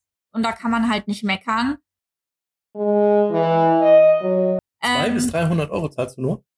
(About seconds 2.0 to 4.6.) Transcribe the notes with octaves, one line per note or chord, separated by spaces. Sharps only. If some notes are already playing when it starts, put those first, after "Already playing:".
G#3
E3
D#5
F#3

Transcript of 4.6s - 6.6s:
Zwei Ähm, bis 300 Euro zahlst du nur?